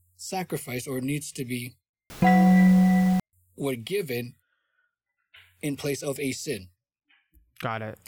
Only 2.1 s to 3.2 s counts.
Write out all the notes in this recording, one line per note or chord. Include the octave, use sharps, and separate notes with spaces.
F#3 F#5 B6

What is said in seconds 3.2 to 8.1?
what given in place of a sin. Got it.